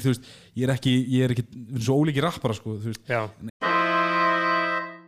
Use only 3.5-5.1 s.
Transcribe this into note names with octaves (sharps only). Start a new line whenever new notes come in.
F3 E4 C5 D#5 E5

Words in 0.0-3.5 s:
þú veist, ég er ekki ég er ekki, við erum svo ólíkir rappara sko, þú veist. En